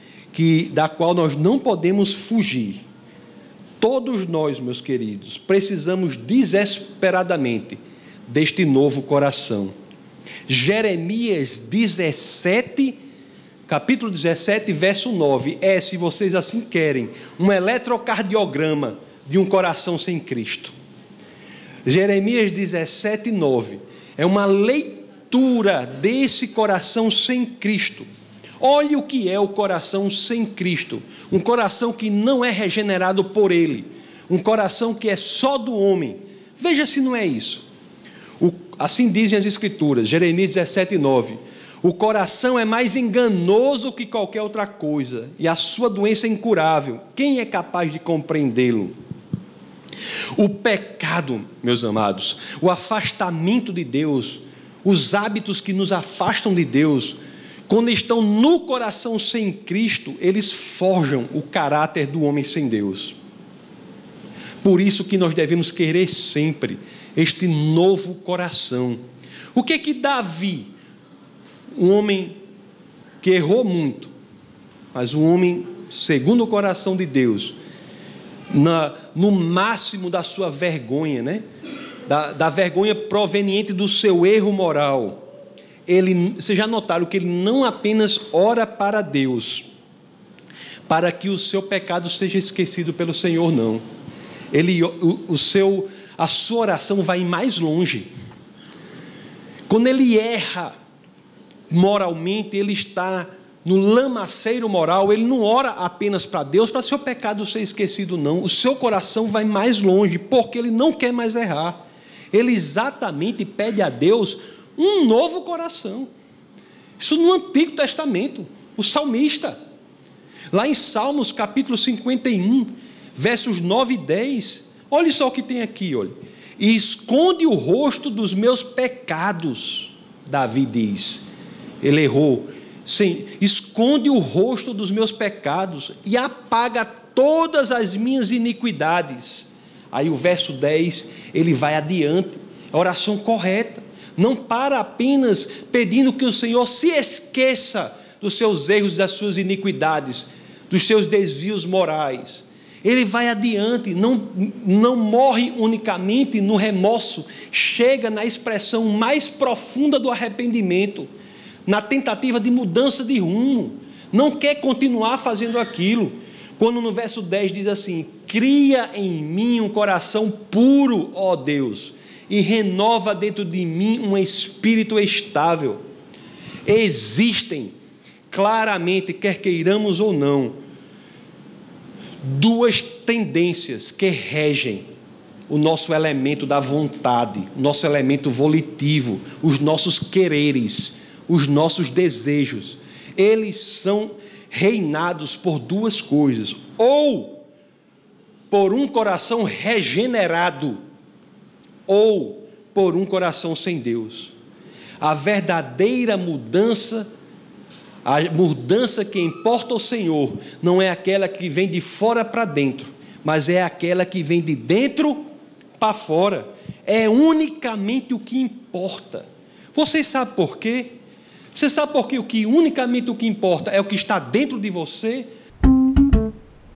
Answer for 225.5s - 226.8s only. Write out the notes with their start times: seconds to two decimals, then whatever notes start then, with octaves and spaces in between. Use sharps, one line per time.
225.63 C4
225.96 C#4
226.13 A3